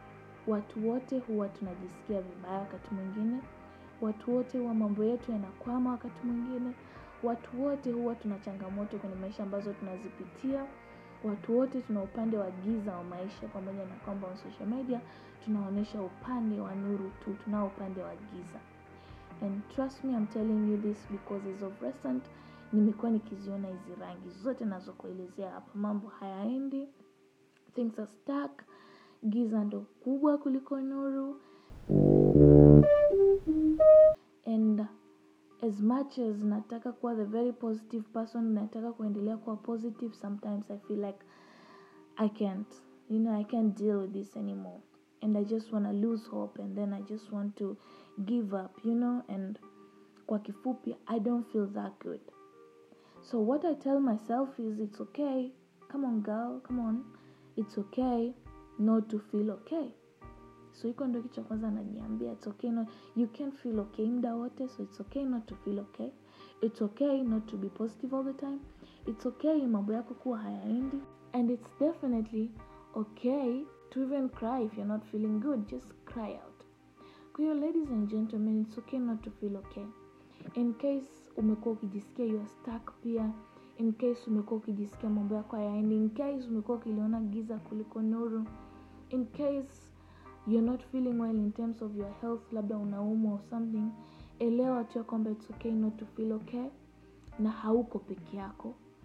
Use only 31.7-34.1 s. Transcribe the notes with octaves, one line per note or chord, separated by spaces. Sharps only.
G1
D2
D5
G4
D#4
D#5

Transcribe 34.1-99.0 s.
And as much as nataka kuwa the very positive person nataka kuendelea kuwa positive sometimes i feel like i can't. You know i can't deal with this anymore. And i just want to lose hope and then i just want to give up you know? And kwa kifupi i don't feel that good. So what i tell myself is it's okay. Come on girl come on. It's okay not to feel okay so iko ndo kitu cha kwanza najiambia okay you can feel okay mda wote so it's okay not to feel okay. It's okay not to be positive all the time. It's okay mambo yako kuwa hayaendi. And it's definitely okay to even cry if you're not feeling good. Just cry out. Kwa ladies and gentlemen it's okay not to feel okay. In case umekuwa ukijisikia you are stuck pia in case umekuwa ukijisikia mambo yako hayaendi in case umekuwa ukiliona giza kuliko nuru in case you're not feeling well in terms of your health labda unaumwa or something elewa tu ya kwamba it's okay not to feel okay na hauko peke yako